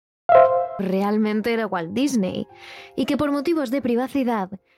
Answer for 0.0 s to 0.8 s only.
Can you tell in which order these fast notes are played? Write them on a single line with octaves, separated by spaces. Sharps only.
F5 E5 C5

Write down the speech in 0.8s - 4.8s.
realmente era Walt Disney y que por motivos de privacidad,